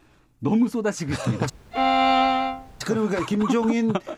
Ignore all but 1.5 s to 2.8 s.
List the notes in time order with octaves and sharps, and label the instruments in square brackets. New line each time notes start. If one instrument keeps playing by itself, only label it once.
[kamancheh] C4 F5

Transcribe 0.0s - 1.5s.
너무 쏟아지고 있습니다.